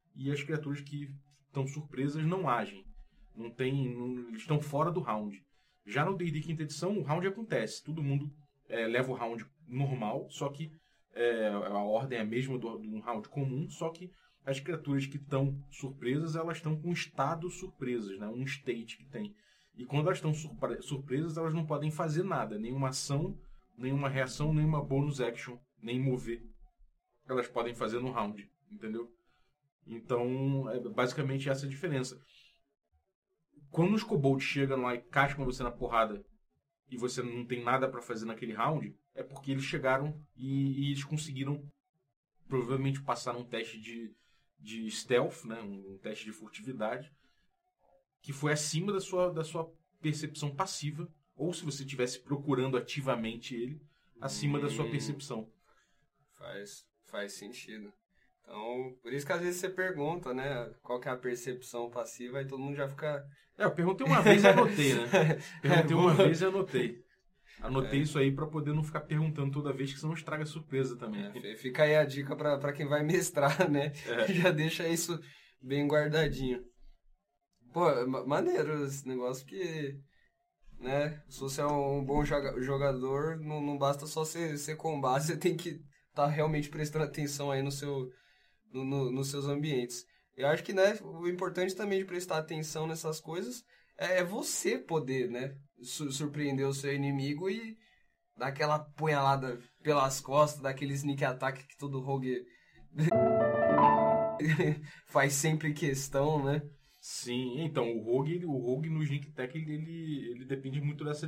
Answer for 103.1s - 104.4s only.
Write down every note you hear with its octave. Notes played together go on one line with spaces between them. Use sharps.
B2 A3 E5
E5
D5
D5
E5
D3 A3 D5
B5
A5
E5
E5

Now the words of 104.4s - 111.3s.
faz sempre questão, né? Sim, então o rogue, o rogue no sneak attack ele, ele, ele depende muito dessa